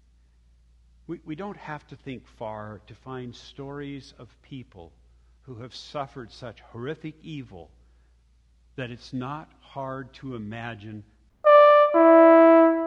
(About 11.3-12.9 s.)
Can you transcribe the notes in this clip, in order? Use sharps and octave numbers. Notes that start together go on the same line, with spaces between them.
D5
E4